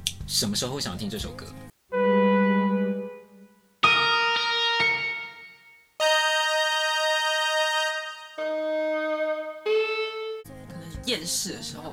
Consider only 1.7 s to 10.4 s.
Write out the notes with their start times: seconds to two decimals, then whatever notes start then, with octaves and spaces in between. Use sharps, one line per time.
1.93 G3 G#3 B4
3.84 A#4 D#6
4.36 A#4
4.80 C#7
6.00 D#5 A#5 G6
8.38 D#4
9.66 A4